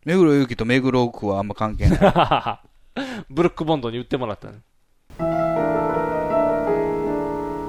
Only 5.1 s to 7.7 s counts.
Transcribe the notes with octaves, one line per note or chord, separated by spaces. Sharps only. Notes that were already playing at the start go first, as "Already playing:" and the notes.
E3 E5
F5
E5
D4 A#4
A3
A4
B4
E3 A#4
D#5
A3 D4 E5
A#4
E3 G#4
A3 D4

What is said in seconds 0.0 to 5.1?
目黒ゆきと目黒区はあんま関係ない。ブルックボンドに売ってもらったの